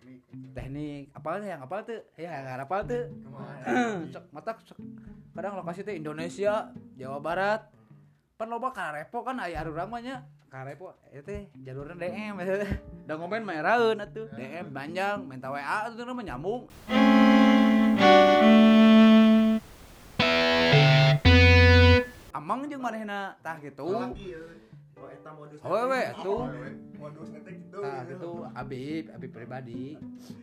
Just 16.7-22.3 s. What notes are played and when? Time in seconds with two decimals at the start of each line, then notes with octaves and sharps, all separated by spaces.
16.89 A3 C4 C#4
17.97 G3 D4 F#4
18.38 A3
20.20 B3 E5
20.73 D3 E5 G5
21.25 F2 B3